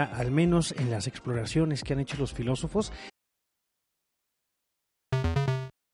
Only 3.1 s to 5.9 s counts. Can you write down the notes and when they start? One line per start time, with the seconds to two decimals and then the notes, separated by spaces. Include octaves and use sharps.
5.12 C3
5.24 E2
5.36 C#3
5.48 C3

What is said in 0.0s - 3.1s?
al menos en las exploraciones que han hecho los filósofos,